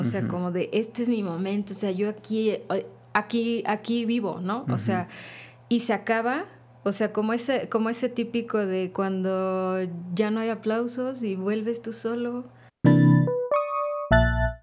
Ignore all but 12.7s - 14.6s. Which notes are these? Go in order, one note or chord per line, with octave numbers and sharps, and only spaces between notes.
C3 E3 A#3 D4 B5 A6
B4
D5 C#6 D#6
A#1 A#2 E5 A5 F#6 A6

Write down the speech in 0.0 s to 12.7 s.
O sea, como de este es mi momento, o sea, yo aquí aquí aquí vivo, ¿no? O sea, y se acaba o sea, como ese, como ese típico de cuando ya no hay aplausos y vuelves tú solo